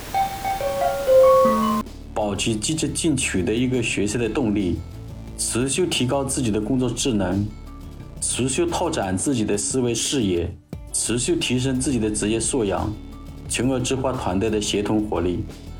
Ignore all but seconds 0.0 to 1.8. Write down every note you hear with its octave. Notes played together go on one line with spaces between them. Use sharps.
G5
G5
C#5
F5
C5
C#6
A3
C6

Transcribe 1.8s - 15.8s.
保持积极进取的一个学习的动力，持续提高自己的工作智能，持续拓展自己的思维视野，持续提升自己的职业素养，从而激发团队的协同活力，